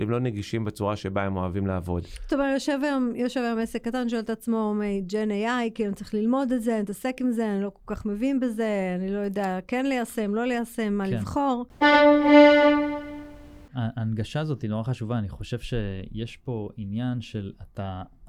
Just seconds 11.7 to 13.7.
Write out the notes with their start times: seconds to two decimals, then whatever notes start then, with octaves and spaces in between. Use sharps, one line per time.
11.81 D4
12.25 D4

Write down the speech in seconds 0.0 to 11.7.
הם לא נגישים בצורה שבה הם אוהבים לעבוד. זאת אומרת, יושב היום, יושב היום עסק קטן, שואל את עצמו מג'ן AI, כאילו אני צריך ללמוד את זה, אני מתעסק עם זה, אני לא כל כך מבין בזה, אני לא יודע כן ליישם, לא ליישם, מה כן. לבחור.